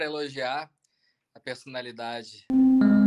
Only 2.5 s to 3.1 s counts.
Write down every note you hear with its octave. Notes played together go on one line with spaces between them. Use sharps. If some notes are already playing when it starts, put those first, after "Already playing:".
Already playing: C4
G#3